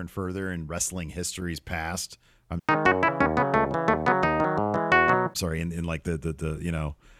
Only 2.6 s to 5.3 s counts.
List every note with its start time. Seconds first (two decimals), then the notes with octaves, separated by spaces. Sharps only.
2.69 D#3 G#3 D#4
2.85 F#2 F#4
3.03 C#3 E3 E4
3.20 D#2 C#4
3.37 C#3 F#3 B3
3.54 C#2 A3
3.71 C#3 E3
3.88 D#2 A3
4.06 C#3 F#3 B3
4.23 D#2 D#4
4.40 D#3 F#3
4.58 G#2
4.74 E3 G#3
4.92 E2 F#4
5.08 B2 F#3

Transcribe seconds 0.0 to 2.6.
and further in wrestling history's past. I'm